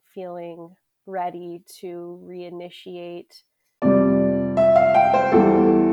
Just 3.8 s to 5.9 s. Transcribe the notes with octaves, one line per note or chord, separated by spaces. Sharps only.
F2 C3 G3 D5
E5
F5
G5
C5
E2 E3 G3 A4